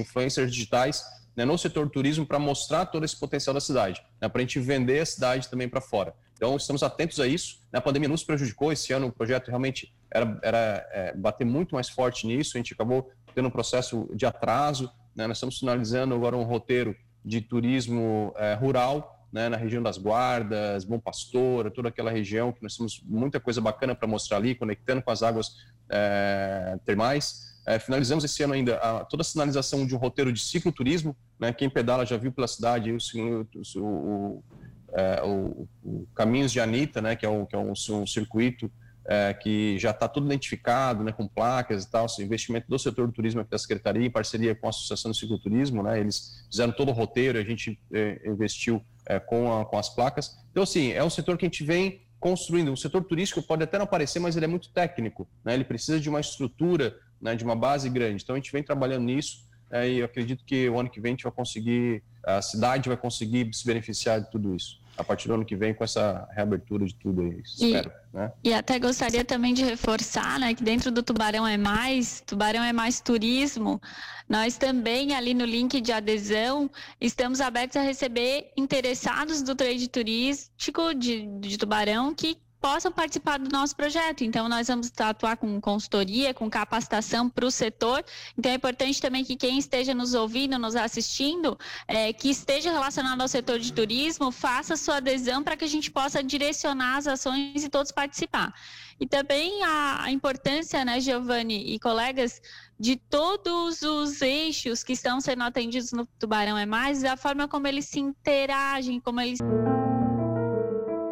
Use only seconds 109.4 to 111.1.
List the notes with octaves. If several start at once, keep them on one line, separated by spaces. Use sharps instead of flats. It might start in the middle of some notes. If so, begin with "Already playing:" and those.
Already playing: A#2
A3
C4
A#2
A#2
E4
A#4
A3
A3
E4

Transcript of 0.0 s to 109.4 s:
influencers digitais né, no setor do turismo para mostrar todo esse potencial da cidade, né, para a gente vender a cidade também para fora. Então, estamos atentos a isso. A pandemia nos prejudicou. Esse ano o projeto realmente era, era é, bater muito mais forte nisso. A gente acabou tendo um processo de atraso. Né? Nós estamos finalizando agora um roteiro de turismo é, rural né, na região das Guardas, Bom Pastor, toda aquela região que nós temos muita coisa bacana para mostrar ali, conectando com as águas é, termais. é, finalizamos esse ano ainda a, toda a sinalização de um roteiro de cicloturismo, né, quem pedala já viu pela cidade o, o, o, é, o, o Caminhos de Anitta, né, que é, um, que é um, um circuito é, que já está tudo identificado, né, com placas e tal, esse investimento do setor do turismo aqui da Secretaria, em parceria com a Associação do Cicloturismo, né, eles fizeram todo o roteiro, a gente é, investiu é, com, a, com as placas. Então, assim, é um setor que a gente vem construindo. O setor turístico pode até não aparecer, mas ele é muito técnico, né, ele precisa de uma estrutura, né, de uma base grande. Então, a gente vem trabalhando nisso é, e eu acredito que o ano que vem a gente vai conseguir, a cidade vai conseguir se beneficiar de tudo isso a partir do ano que vem com essa reabertura de tudo aí, espero. E, né? e até gostaria também de reforçar né, que dentro do Tubarão é Mais, Tubarão é Mais Turismo, nós também ali no link de adesão estamos abertos a receber interessados do trade turístico de, de Tubarão que possam participar do nosso projeto. Então, nós vamos atuar com consultoria, com capacitação para o setor. Então, é importante também que quem esteja nos ouvindo, nos assistindo, é, que esteja relacionado ao setor de turismo, faça sua adesão para que a gente possa direcionar as ações e todos participar. E também a, a importância, né, Giovanni e colegas, de todos os eixos que estão sendo atendidos no Tubarão é Mais, a forma como eles se interagem, como eles